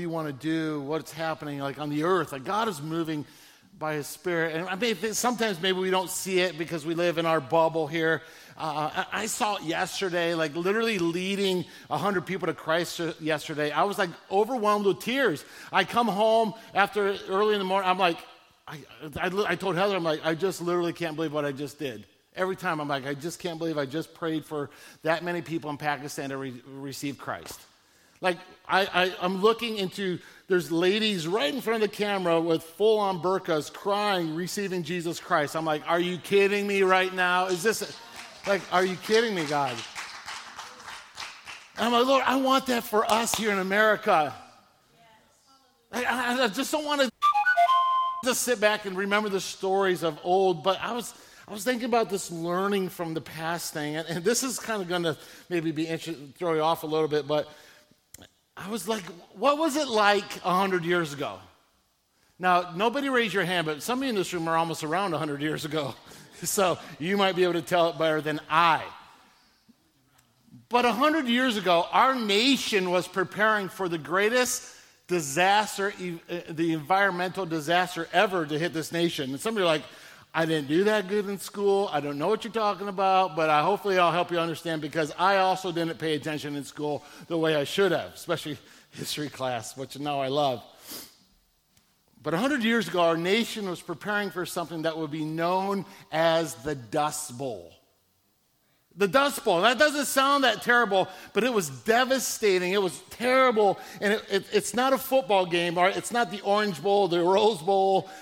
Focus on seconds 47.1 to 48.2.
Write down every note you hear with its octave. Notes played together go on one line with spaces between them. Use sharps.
D6
G#5
F#6
F5
C6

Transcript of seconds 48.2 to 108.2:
just sit back and remember the stories of old, but I was, I was thinking about this learning from the past thing, and, and this is kind of going to maybe be throw you off a little bit, but I was like, what was it like 100 years ago? Now, nobody raise your hand, but some of you in this room are almost around 100 years ago. so you might be able to tell it better than I. But 100 years ago, our nation was preparing for the greatest disaster, uh, the environmental disaster ever to hit this nation. And some of you are like, I didn't do that good in school. I don't know what you're talking about, but I, hopefully I'll help you understand because I also didn't pay attention in school the way I should have, especially history class, which now I love. But 100 years ago, our nation was preparing for something that would be known as the Dust Bowl. The Dust Bowl. That doesn't sound that terrible, but it was devastating. It was terrible. And it, it, it's not a football game? It's not the Orange Bowl, the Rose Bowl,